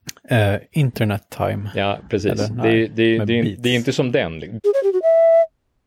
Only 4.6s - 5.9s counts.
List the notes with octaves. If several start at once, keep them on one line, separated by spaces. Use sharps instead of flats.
G#4
C#5
G4
F#4
E5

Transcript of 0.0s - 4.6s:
Uh, internet time. Ja, precis. Eller, det, nej, det, det, det, är inte som den.